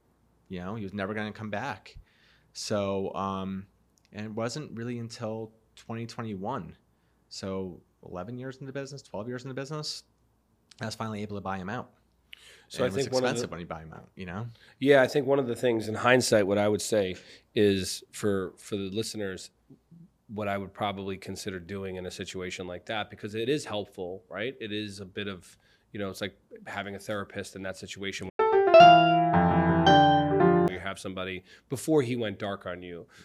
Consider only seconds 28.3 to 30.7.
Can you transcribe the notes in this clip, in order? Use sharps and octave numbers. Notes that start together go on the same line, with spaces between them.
A4
G4
F4
E5
E3 E4 F5
F2 F3
E3
E3
D3 D4 G5
G4
F3 F4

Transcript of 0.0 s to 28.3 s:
you know, he was never going to come back. So, um, and it wasn't really until 2021. So 11 years in the business, 12 years in the business, I was finally able to buy him out. So and I think one of the, when you buy him out, you know. Yeah, I think one of the things in hindsight, what I would say is for for the listeners, what I would probably consider doing in a situation like that because it is helpful, right? It is a bit of you know, it's like having a therapist in that situation yeah.